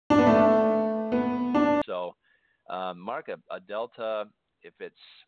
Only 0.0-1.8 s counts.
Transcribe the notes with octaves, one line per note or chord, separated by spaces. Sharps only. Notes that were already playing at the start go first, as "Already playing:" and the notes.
D4
B3
A3
B3
D4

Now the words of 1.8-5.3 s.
So, um, Mark, a, a delta, if it's